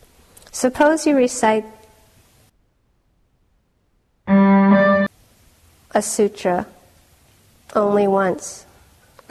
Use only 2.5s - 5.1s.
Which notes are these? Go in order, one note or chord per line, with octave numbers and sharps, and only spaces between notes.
G3
D5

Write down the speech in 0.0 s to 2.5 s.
Suppose you recite